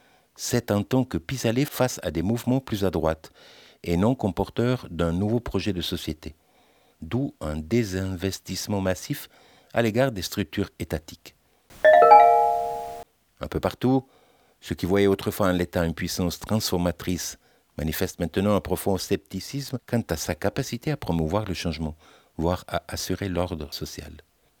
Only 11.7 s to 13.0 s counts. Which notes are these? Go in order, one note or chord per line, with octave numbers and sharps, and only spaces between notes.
D#5
F5
A#4
G#5
F5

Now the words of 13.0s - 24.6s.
Un peu partout, ceux qui voyaient autrefois en l'État une puissance transformatrice manifestent maintenant un profond scepticisme quant à sa capacité à promouvoir le changement, voire à assurer l'ordre social.